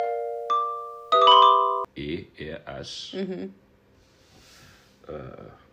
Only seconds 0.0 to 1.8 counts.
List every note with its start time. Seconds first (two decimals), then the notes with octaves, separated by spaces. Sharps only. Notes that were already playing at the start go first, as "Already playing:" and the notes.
Already playing: A#4 D5 F5
0.50 D6
1.12 G4 B4 E5 D#6
1.22 D6
1.27 B5
1.32 C6
1.42 D6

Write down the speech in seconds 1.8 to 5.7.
mm -hmm. uh,